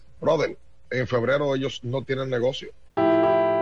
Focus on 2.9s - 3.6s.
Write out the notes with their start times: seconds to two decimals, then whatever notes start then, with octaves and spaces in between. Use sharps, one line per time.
2.97 A2 F3 E4 G4
3.23 E4 G4